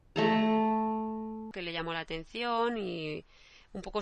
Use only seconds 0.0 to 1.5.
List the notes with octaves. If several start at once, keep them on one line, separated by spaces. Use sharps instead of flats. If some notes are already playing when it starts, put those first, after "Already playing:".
A3 A4 A#5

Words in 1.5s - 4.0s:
que le llamó la atención y un poco